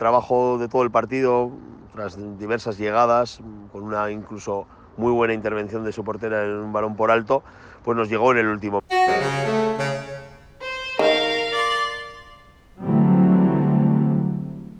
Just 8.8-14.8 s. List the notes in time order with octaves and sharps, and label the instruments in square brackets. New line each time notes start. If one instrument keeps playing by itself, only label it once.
[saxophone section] F#4
F#2 C3 F#3 G#3
C#3
A3
C#3
[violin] C5
[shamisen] D#3 [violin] A#4 F5
[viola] D5 C6
[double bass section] D3 E3 F#3 G3 A3 C4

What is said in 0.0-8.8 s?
trabajo de todo el partido tras diversas llegadas con una incluso muy buena intervención de su portera en un balón por alto, pues nos llegó en el último